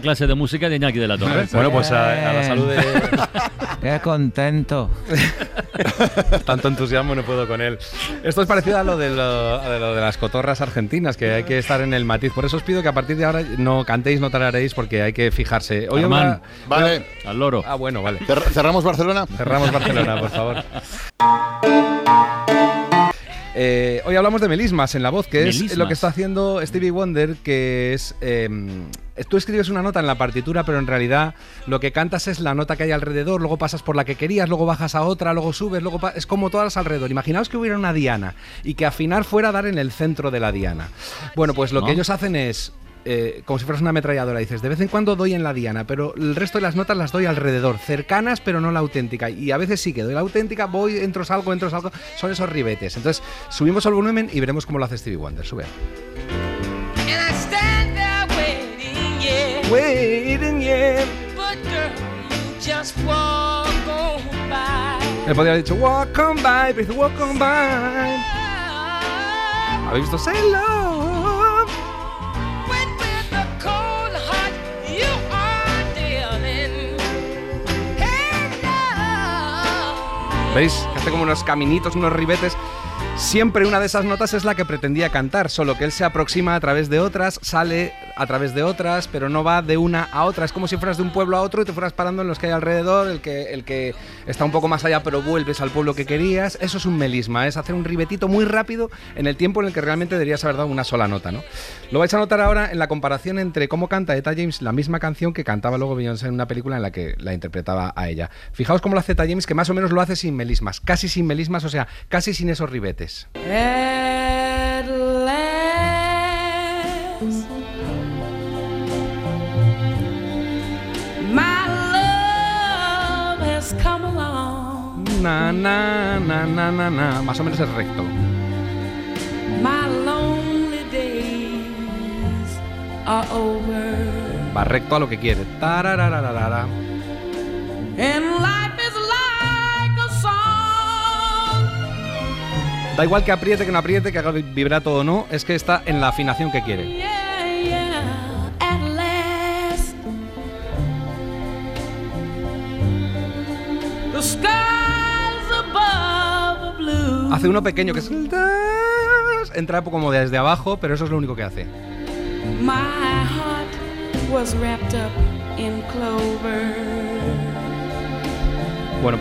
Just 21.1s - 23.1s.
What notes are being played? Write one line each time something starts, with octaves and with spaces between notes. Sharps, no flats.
A#2
A3 D4
A#2
A3 D4
F3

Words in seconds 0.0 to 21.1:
clase de música de Iñaki de la Torre. Bueno, pues a, a la salud de... Qué contento. Tanto entusiasmo no puedo con él. Esto es parecido a lo, de lo, a lo de las cotorras argentinas, que hay que estar en el matiz. Por eso os pido que a partir de ahora no cantéis, no tararéis, porque hay que fijarse. Hoy Armán, una- Vale. Al loro. Ah, bueno, vale. Cer- ¿Cerramos Barcelona? Cerramos Barcelona, por favor.